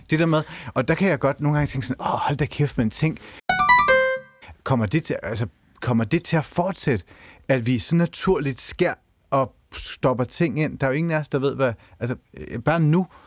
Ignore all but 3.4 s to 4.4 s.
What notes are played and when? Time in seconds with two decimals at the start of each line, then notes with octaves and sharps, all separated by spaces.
3.50 F#5
3.59 D6
3.69 B5
3.79 D6
3.88 C5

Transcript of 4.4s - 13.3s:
kommer det til, altså, kommer det til at fortsætte, at vi så naturligt skær og stopper ting ind? Der er jo ingen af os, der ved, hvad, altså, øh, bare nu,